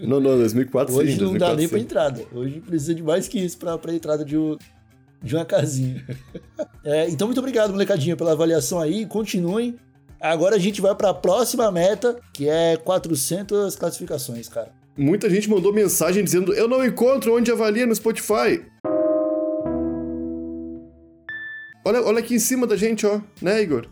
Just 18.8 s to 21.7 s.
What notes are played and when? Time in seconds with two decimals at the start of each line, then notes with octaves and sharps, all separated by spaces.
18.85 D#4 E4 F#4 C5 D#5
19.65 D2 B3 E4
21.29 A6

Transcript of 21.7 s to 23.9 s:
Olha, olha aqui em cima da gente, ó, né, Igor?